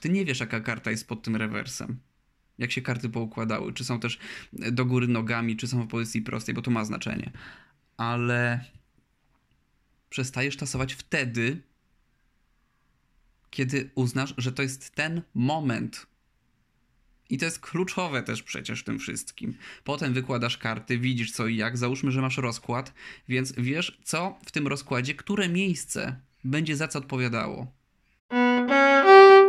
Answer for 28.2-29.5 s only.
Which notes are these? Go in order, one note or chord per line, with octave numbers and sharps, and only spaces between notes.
B3
C#4
G4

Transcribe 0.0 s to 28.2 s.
Ty nie wiesz, jaka karta jest pod tym rewersem. Jak się karty poukładały, czy są też do góry nogami, czy są w pozycji prostej, bo to ma znaczenie. Ale przestajesz tasować wtedy, kiedy uznasz, że to jest ten moment, i to jest kluczowe też przecież w tym wszystkim. Potem wykładasz karty, widzisz co i jak. Załóżmy, że masz rozkład, więc wiesz, co w tym rozkładzie, które miejsce będzie za co odpowiadało.